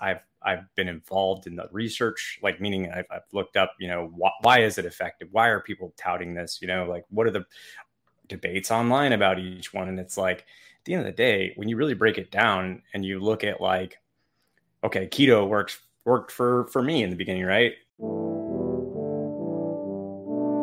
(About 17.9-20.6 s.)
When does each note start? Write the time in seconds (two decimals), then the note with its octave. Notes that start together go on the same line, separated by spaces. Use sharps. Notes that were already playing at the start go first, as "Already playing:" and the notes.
18.01 G2 E3 A3 E4
18.47 E2 B2 G3
18.92 G2 D3 A3 D4
19.37 A2 E3 G3
19.82 G2 G3
20.27 B2 A3 D4